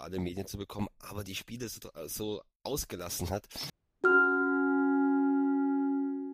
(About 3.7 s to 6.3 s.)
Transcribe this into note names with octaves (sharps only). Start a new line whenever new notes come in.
C#4 F#4 F6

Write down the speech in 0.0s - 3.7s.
alle Medien zu bekommen, aber die Spiele so, so ausgelassen hat.